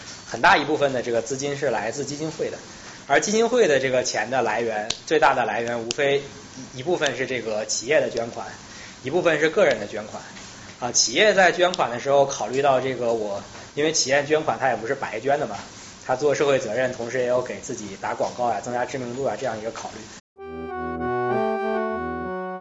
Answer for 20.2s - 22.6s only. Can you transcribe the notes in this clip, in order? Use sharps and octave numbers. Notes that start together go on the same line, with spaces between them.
E2 G4 G5
E2 F#4 F#5
B2 F#4 F#5
A3 G4 G5
A3
F#4 F#5
E2
F#3